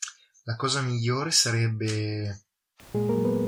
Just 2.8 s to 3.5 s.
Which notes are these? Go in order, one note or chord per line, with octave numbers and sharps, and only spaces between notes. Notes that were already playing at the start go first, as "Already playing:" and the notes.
A#2 G#3 G#4
A#3 A#4
F#3
B3 B4